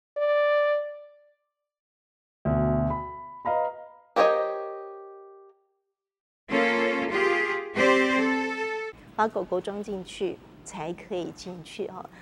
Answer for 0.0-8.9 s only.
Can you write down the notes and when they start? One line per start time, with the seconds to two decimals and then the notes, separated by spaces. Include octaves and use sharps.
0.17 D5
2.45 D2 B2
2.90 B5
3.45 B4 D#5 F5 A#5 B5
4.16 G4 A#4 C5 C#5 D#5
6.50 A#3 C#4 F4 A4
7.09 F4 G4 G#4
7.75 C4 G4 C5 D5
8.17 A4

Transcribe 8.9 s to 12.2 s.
把狗狗装进去才可以进去哦。